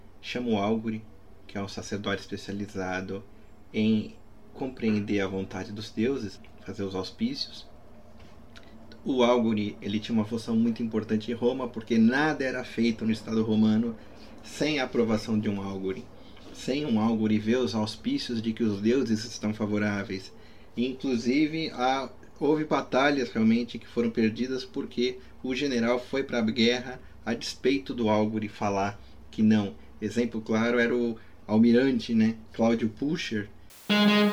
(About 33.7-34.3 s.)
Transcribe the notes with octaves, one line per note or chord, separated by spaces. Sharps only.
G#3
G#3